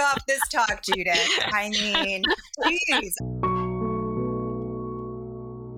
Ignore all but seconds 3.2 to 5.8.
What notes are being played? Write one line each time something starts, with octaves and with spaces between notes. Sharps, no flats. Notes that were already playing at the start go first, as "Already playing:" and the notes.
Already playing: B1
F#3 C#6
A3
B2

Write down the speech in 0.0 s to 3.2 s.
off this talk, Judith. I mean, geez,